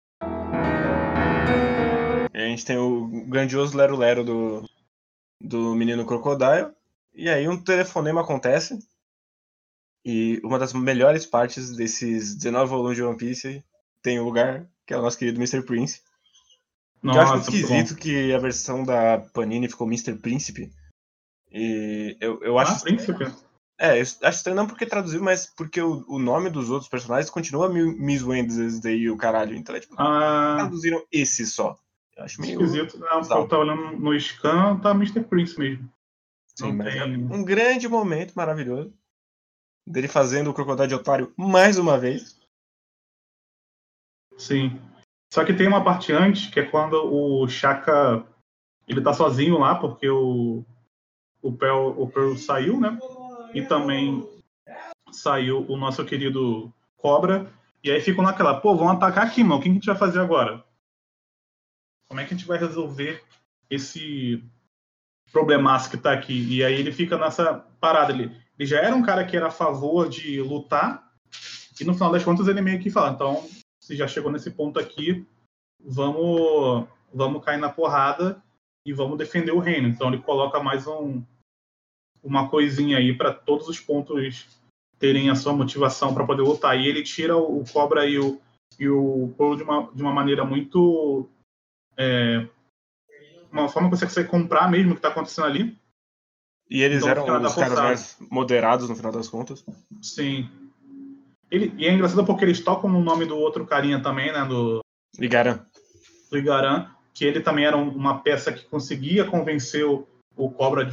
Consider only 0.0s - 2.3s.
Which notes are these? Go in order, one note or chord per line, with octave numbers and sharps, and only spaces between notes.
E1 E4
E4
D#2 C#3 E3
D#4
E1 C#4
D#2 C#3 E3
D#2 B3
D#3 A#3
B3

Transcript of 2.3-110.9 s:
A gente tem o grandioso Lero Lero do, do menino Crocodile. E aí um telefonema acontece. E uma das melhores partes desses 19 volumes de One Piece tem o lugar, que é o nosso querido Mr. Prince. Que eu acho muito Nossa, muito bom. esquisito que a versão da Panini ficou Mr. Príncipe. E eu, eu acho. Ah, príncipe. É, acho estranho não porque traduziu, mas porque o, o nome dos outros personagens continua Mi- Miss Wednesday e o caralho. Então, é, tipo, Ah, traduziram esse só. Eu acho meio. esquisito. Não, bizarro. eu tava olhando no scan, tá Mr. Prince mesmo. Sim, é um grande momento maravilhoso dele fazendo o Crocodile de Otário mais uma vez. Sim. Só que tem uma parte antes, que é quando o Chaka ele tá sozinho lá, porque o, o Pearl, o Pearl saiu, né? E também saiu o nosso querido Cobra. E aí ficam naquela, pô, vão atacar aqui, mano. O que a gente vai fazer agora? Como é que a gente vai resolver esse problemaço que tá aqui? E aí ele fica nessa parada. Ele, ele já era um cara que era a favor de lutar, e no final das contas ele meio que fala, então, se já chegou nesse ponto aqui, vamos, vamos cair na porrada e vamos defender o reino. Então ele coloca mais um, uma coisinha aí para todos os pontos terem a sua motivação para poder lutar. E ele tira o, Cobra e o, e o Pearl de uma, de uma maneira muito. É, uma forma que você consegue comprar mesmo o que está acontecendo ali. E eles então, eram os caras mais moderados no final das contas. Sim. Ele, e é engraçado porque eles tocam no nome do outro carinha também, né? Do. Igaran. Do Igaran, que ele também era uma peça que conseguia convencer o, o Cobra de